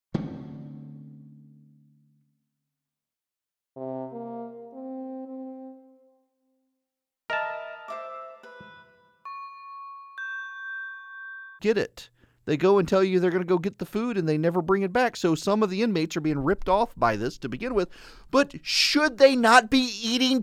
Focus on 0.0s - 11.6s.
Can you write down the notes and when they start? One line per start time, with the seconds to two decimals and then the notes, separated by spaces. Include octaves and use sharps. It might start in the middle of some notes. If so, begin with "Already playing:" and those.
0.14 D3 A3 C4 C#4
3.77 C3
4.12 A#3
4.73 C4
5.27 C4
7.30 A#4 D#5 E5 A5 B5
7.88 C5 E5 D6
8.43 B4
9.25 C#6
10.18 G6